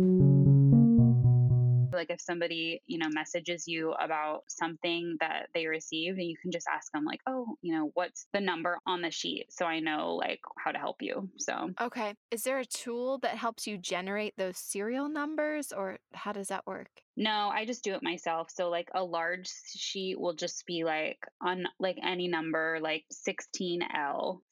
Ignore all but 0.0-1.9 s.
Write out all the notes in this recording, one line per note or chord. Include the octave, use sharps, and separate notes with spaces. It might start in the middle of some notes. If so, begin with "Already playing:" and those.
Already playing: F#3
C#3
C#3
A#3
B2
B2
B2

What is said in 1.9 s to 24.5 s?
Like if somebody, you know, messages you about something that they received and you can just ask them like, oh, you know, what's the number on the sheet? So I know like how to help you. So, okay. Is there a tool that helps you generate those serial numbers or how does that work? No, I just do it myself. So like a large sheet will just be like on like any number, like 16L.